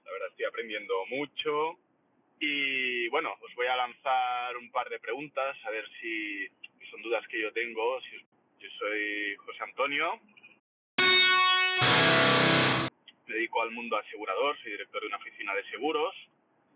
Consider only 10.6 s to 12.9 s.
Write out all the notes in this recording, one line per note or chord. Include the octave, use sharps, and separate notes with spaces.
F#4
C2 E3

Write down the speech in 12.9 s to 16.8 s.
me dedico al mundo asegurador, soy director de una oficina de seguros.